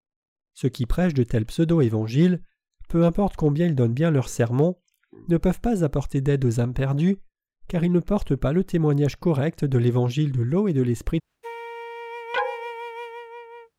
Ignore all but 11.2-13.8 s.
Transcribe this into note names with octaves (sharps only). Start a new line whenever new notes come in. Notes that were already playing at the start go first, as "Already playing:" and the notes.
A#4
B4 C5 G#5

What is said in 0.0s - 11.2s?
Ceux qui prêchent de tels pseudo-évangiles, peu importe combien ils donnent bien leurs sermons, ne peuvent pas apporter d'aide aux âmes perdues, car ils ne portent pas le témoignage correct de l'évangile de l'eau et de l'Esprit